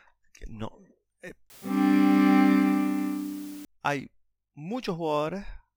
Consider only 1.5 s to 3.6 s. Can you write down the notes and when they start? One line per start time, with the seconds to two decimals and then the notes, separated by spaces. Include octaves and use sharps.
1.66 G3 C4 D4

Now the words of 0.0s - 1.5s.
que no. Eh,